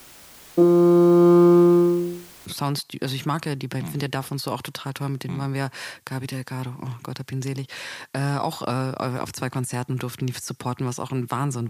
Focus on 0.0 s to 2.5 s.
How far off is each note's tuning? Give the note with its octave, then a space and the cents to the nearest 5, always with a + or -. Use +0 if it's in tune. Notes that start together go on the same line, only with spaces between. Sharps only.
F3 -10